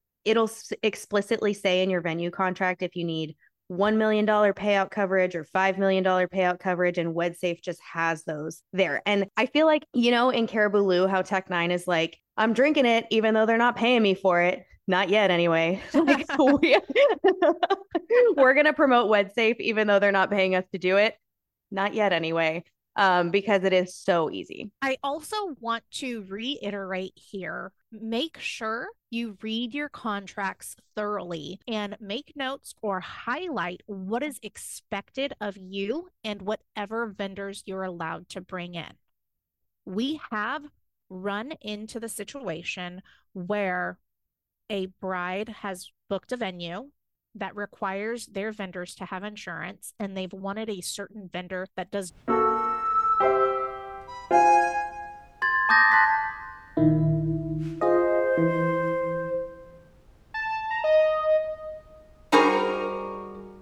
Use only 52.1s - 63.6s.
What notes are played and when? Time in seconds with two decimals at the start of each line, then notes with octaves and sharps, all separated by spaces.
52.28 A#3 F#4 A4 E6
53.20 G4 C5 E5
54.07 B5
54.31 F4 C5 G#5
55.42 C6 G#6 A6
55.69 A5 D6 D#6 G6 A6 A#6
55.92 A5 C6 F#6 A6 B6
56.77 A#1 D#3 E4
57.81 F4 G#4 C5 D#5
58.38 E3
60.34 A5
60.71 A#5
60.84 D#5
62.32 G3 D#4 F#4 G#4 A#4 C5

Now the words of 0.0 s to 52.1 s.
it'll explicitly say in your venue contract if you need $1 million payout coverage or $5 million payout coverage, and WedSafe just has those there. And I feel like, you know, in Caribou Lou, how Tech N9ne is like, I'm drinking it even though they're not paying me for it. Not yet, anyway. Like, we, we're going to promote WedSafe even though they're not paying us to do it. Not yet, anyway. um, because it is so easy. I also want to reiterate here make sure you read your contracts thoroughly and make notes or highlight what is expected of you and whatever vendors you're allowed to bring in. We have run into the situation where a bride has booked a venue that requires their vendors to have insurance and they've wanted a certain vendor that does